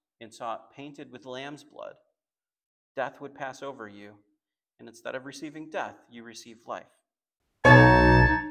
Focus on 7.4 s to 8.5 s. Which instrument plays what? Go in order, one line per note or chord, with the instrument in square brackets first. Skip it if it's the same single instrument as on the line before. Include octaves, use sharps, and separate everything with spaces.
[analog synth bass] B1 [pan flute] D#4 [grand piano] C#5 [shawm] A5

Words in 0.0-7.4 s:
and saw it painted with lamb's blood, death would pass over you, and instead of receiving death, you receive life.